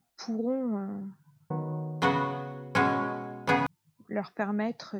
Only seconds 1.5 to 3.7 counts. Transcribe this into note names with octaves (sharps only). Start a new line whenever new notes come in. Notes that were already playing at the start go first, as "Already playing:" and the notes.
Already playing: D#3 F#3 B3
C#3 F#3 B3 F#4
B2 G#3 C#4
C#3 B3 G#4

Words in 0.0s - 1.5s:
pourront